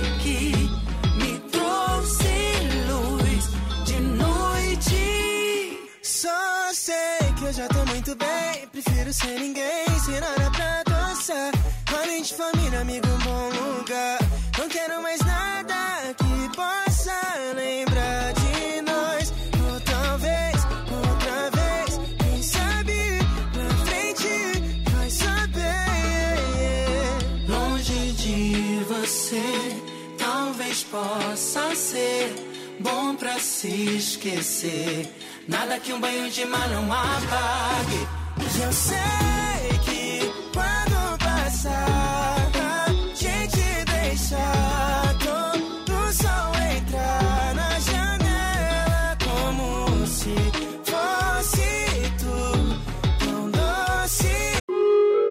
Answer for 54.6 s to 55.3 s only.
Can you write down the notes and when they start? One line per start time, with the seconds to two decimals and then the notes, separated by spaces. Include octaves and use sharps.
54.69 F#4 G#4
55.10 A#4 C#5